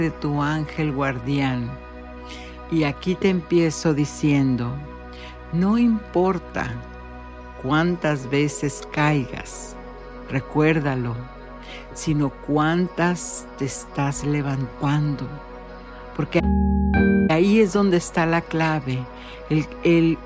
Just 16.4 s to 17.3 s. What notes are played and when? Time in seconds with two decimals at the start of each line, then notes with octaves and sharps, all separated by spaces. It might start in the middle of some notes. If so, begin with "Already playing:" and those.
Already playing: D2 D3 G3 A#3 G#5
16.94 F#2 D#3 G3 A#3 G5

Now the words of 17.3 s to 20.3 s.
ahí es donde está la clave, el,